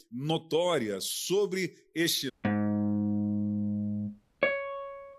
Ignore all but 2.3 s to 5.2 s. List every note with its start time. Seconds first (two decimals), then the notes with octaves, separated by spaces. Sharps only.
2.45 G#2
4.43 C#5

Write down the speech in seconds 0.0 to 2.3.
notória sobre este